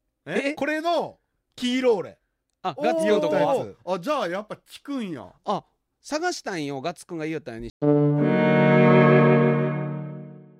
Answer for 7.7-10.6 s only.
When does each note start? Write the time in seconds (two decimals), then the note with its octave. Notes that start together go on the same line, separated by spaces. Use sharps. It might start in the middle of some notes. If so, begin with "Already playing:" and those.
7.82 D3
8.22 D3 F#3 A#3 D#4